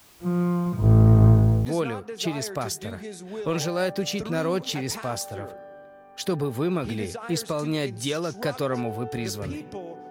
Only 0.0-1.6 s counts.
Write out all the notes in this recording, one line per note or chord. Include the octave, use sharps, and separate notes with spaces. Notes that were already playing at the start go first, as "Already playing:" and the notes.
F3
A1